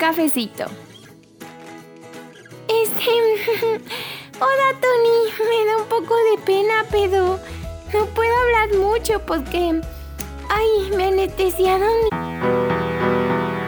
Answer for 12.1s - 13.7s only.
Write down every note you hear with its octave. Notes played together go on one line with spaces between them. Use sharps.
E2
B2 G3 B3
E2
B2 G3 B3
E2